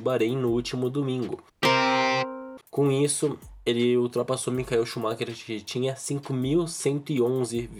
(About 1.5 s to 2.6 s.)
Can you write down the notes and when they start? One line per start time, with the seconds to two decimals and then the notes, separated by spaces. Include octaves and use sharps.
1.63 C4 G4 A#4 C5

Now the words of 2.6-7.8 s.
Com isso, ele ultrapassou Michael Schumacher que tinha 5.111